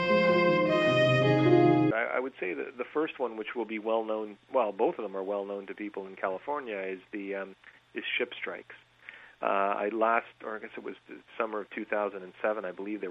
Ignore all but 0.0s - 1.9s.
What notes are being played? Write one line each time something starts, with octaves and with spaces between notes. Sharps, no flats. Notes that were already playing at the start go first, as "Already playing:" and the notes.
Already playing: F3 C5
G#3
F4
D#3
F4 D#5
C3
C3
D#3 G#4
F4
D#3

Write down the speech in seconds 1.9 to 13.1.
I, I would say that the first one, which will be well known, well, both of them are well known to people in California, is the um, is ship strikes. Uh, I last, or I guess it was the summer of 2007, I believe there